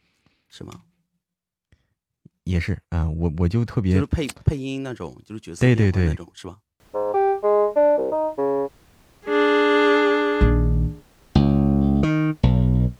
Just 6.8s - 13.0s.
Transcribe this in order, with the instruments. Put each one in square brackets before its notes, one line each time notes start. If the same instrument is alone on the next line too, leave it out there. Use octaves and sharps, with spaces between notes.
[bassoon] G#2
G4
G#3
D4
C2
D#4
C#3
[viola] D4 G#4
[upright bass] A#1 D#3
[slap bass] C#2
D#3
B1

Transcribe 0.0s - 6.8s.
是吗？也是啊，我我就特别就是配配音那种，就是角色对对对那种是吧？